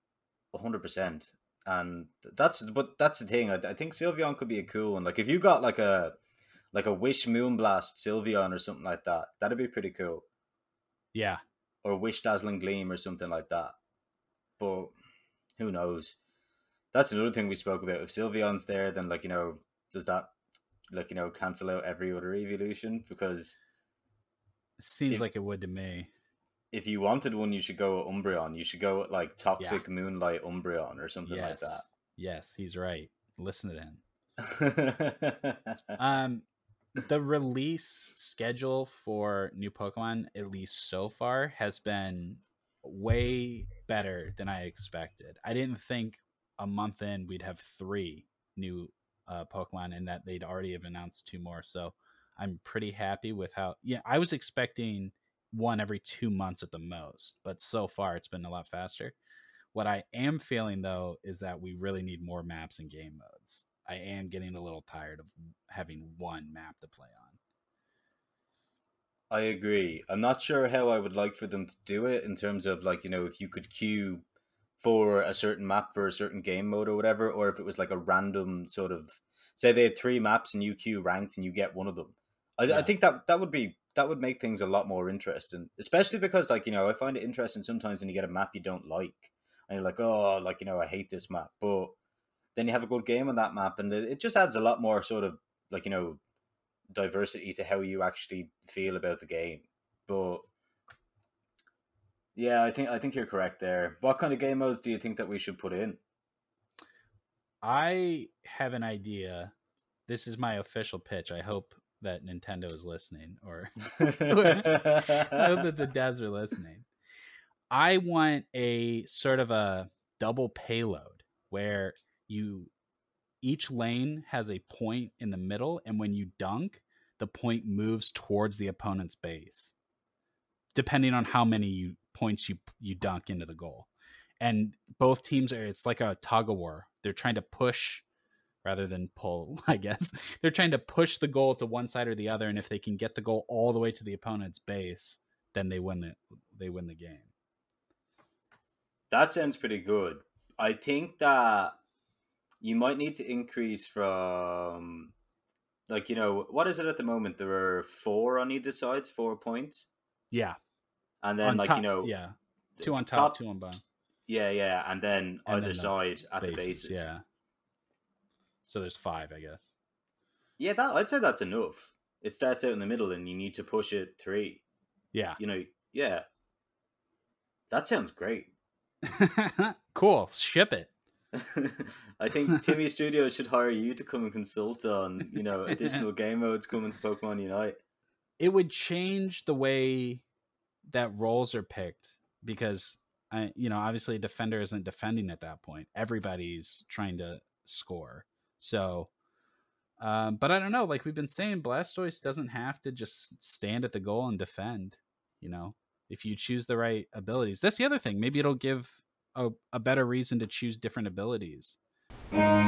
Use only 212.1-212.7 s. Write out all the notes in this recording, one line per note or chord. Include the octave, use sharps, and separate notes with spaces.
G#2 G#3 D#4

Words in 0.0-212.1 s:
hundred percent. And that's but that's the thing. I, I think Sylveon could be a cool one. Like if you got like a like a Wish Moonblast Sylveon or something like that, that'd be pretty cool. Yeah. Or Wish Dazzling Gleam or something like that. But who knows? That's another thing we spoke about. If Sylveon's there, then like you know, does that like you know cancel out every other evolution? Because It seems If- like it would to me. if you wanted one, you should go with Umbreon. You should go with like Toxic Moonlight Umbreon or something yes. like that. Yes, he's right. Listen to him. Um, the release schedule for new Pokemon, at least so far, has been way better than I expected. I didn't think a month in we'd have three new uh, Pokemon, and that they'd already have announced two more. So I'm pretty happy with how. Yeah, I was expecting one every two months at the most, but so far it's been a lot faster. What I am feeling though is that we really need more maps and game modes. I am getting a little tired of having one map to play on. I agree. I'm not sure how I would like for them to do it in terms of like, you know, if you could queue for a certain map for a certain game mode or whatever, or if it was like a random sort of say they had three maps and you queue ranked and you get one of them. I, Yeah. I think that that would be that would make things a lot more interesting, especially because like you know I find it interesting sometimes when you get a map you don't like. and you're like, oh, like you know, I hate this map. But then you have a good game on that map, and it it just adds a lot more sort of like you know diversity to how you actually feel about the game. But yeah, I think I think you're correct there. What kind of game modes do you think that we should put in? I have an idea. This is my official pitch. I hope that Nintendo is listening, or I hope that the devs are listening. I want a sort of a double payload where you each lane has a point in the middle, and when you dunk, the point moves towards the opponent's base, depending on how many you points you you dunk into the goal. And both teams are it's like a tug of war. They're trying to push rather than pull, I guess. They're trying to push the goal to one side or the other, and if they can get the goal all the way to the opponent's base, then they win the they win the game. That sounds pretty good. I think that you might need to increase from like you know what is it at the moment? There are four on either sides four points, Yeah. And then On like top- you know yeah. Two on top, two on bottom. yeah, yeah, and then And either then the side at the Bases, bases. Yeah. So there's five, I guess. yeah. That I'd say that's enough. It starts out in the middle, and you need to push it three. Yeah. You know, yeah. That sounds great. cool. Ship it. I think TiMi Studios should hire you to come and consult on, you know, additional game modes coming to Pokemon Unite. It would change the way that roles are picked because I, you know, obviously a defender isn't defending at that point. Everybody's trying to score. So, um, but I don't know. Like we've been saying, Blastoise doesn't have to just stand at the goal and defend. You know, if you choose the right abilities, that's the other thing. Maybe it'll give a, a better reason to choose different abilities